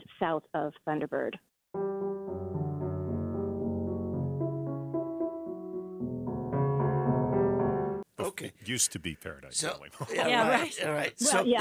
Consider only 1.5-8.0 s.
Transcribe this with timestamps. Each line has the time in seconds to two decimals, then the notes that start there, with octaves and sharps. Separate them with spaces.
1.74 G3
2.01 G3
2.28 F#2
2.54 D3
2.81 F#2
3.07 F#1
3.34 G3
3.61 F#1
3.87 F#3
4.13 C#3
4.40 E4
4.67 C#4
4.94 E4
5.20 E4
5.46 F#3
5.73 F#3
6.00 E1
6.27 D2
6.53 C#3
6.79 D2
7.06 E1
7.32 G3
7.59 D2